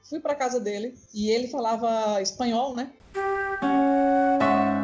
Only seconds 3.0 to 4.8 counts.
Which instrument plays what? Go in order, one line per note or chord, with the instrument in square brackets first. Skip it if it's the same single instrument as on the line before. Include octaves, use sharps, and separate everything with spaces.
[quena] G4
[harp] C#4 [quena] F#5
[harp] G#2 E5 C#6 [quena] F#5